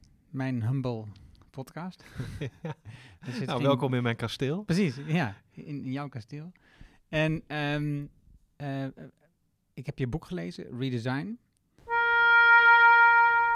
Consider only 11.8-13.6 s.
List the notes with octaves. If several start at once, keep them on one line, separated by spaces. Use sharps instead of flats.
A#4